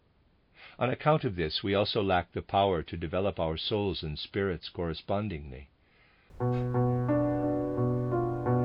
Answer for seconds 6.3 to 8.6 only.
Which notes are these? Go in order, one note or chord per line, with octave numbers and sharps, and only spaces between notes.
B2
B2
D4
D4
B2
F4
B2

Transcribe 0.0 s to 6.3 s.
On account of this, we also lack the power to develop our souls and spirits correspondingly.